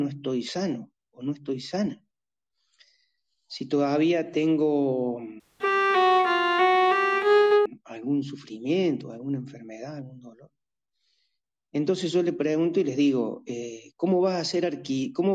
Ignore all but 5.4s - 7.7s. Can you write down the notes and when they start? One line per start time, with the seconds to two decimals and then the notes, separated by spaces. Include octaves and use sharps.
5.62 G4
5.94 F#4
6.27 F4
6.59 F#4
6.91 G4
7.24 G#4